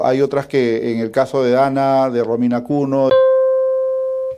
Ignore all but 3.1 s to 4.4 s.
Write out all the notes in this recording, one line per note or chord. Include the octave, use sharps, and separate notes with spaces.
C5